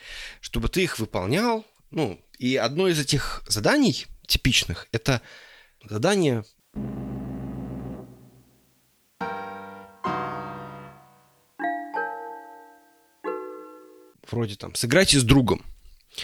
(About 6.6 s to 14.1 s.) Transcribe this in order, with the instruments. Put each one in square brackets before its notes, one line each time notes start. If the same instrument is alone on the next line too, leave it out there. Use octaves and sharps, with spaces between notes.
[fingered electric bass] B1 C3 G#3
[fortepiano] G2 A#4 G5
C#2 G2 D#4 F#4 C6
[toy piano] D4 E4 F5
A#4 C#5 G#5 A5
D#4 F#4 A4 B4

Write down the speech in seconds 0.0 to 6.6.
чтобы ты их выполнял. Ну, и одно из этих заданий типичных— это задание